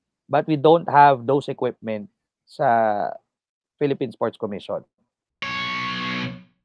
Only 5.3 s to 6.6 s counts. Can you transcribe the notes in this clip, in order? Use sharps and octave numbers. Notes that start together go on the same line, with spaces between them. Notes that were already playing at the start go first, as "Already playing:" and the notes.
B1 C#5